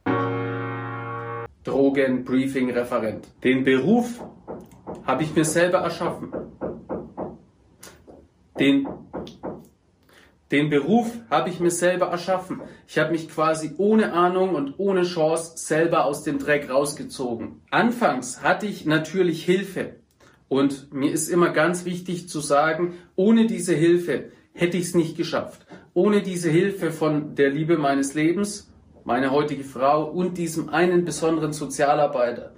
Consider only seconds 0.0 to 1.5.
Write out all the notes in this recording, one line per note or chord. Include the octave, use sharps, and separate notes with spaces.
A#2 F#3 C#4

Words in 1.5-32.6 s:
Drogenbriefing-Referent. Den Beruf habe ich mir selber erschaffen. Den den Beruf habe ich mir selber erschaffen. Ich habe mich quasi ohne Ahnung und ohne Chance selber aus dem Dreck rausgezogen. Anfangs hatte ich natürlich Hilfe. Und mir ist immer ganz wichtig zu sagen, ohne diese Hilfe hätte ich es nicht geschafft. Ohne diese Hilfe von der Liebe meines Lebens, meine heutige Frau und diesem einen besonderen Sozialarbeiter,